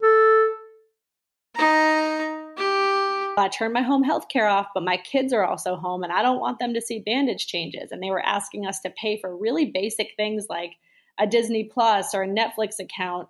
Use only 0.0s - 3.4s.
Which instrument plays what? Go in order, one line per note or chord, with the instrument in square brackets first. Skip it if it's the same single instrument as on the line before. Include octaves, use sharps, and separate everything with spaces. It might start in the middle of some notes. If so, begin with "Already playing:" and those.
[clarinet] A4
[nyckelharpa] D#4 A#5
G4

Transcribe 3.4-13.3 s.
I turned my home health care off, but my kids are also home and I don't want them to see bandage changes. And they were asking us to pay for really basic things like a Disney Plus or a Netflix account,